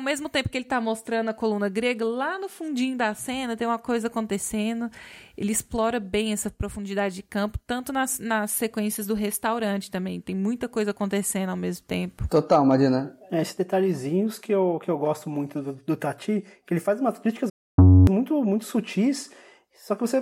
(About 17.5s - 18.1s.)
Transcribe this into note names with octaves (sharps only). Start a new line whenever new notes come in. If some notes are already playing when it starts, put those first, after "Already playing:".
F#2